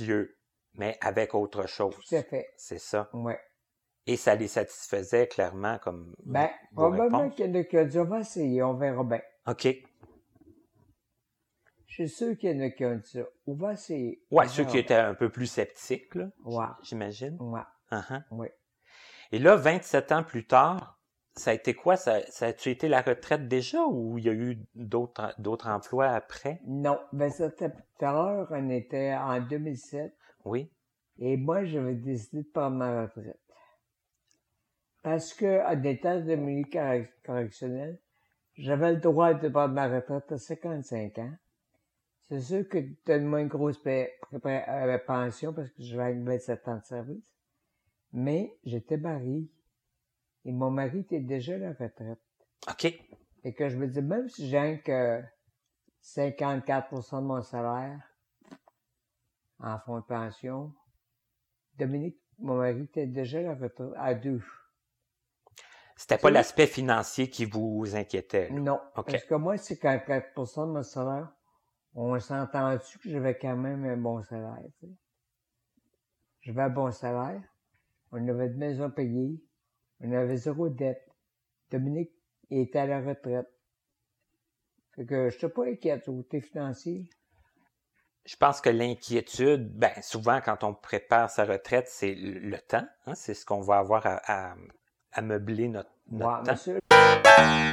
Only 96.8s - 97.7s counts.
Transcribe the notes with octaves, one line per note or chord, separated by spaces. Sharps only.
G#1 A#4 B4 G5 B5
C#5 E5 G#5 A5 G6
D#2